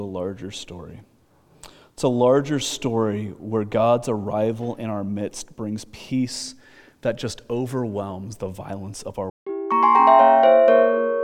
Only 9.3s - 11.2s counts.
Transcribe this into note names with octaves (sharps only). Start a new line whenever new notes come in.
E4 G4
A#3 A#5 C#6
G#5 C6
C#4 F4 G#4 G5 A#5
E5 G5
A#3 C#5 F5
E4 G#4 C5 E5
A#3 A#4 C#5
F4 G#4